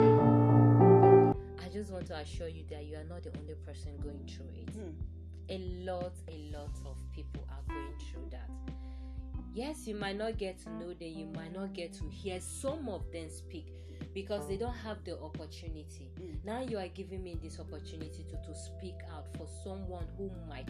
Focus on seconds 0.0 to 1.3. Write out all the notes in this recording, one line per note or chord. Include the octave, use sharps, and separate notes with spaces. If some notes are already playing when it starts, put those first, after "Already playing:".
Already playing: A#1 A4
A#1
A#1
F3 G4
G4